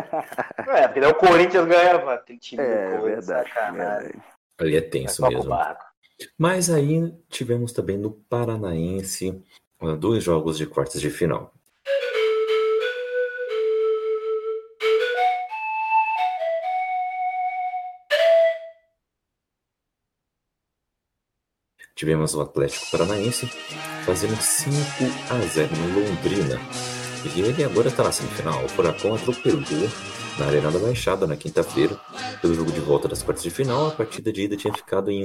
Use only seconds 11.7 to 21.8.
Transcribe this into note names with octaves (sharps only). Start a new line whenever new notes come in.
C#5
B4
A4
A4
B4
A4
A4
B4
F#5
A5
F#5
E5
F#5
D5
E5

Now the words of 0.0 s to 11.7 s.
é, porque daí o Corinthians ganhava aquele time é, do Corinthians, verdade, verdade. Ali é tenso é mesmo. Mas aí tivemos também no Paranaense ah, dois jogos de quartas de final.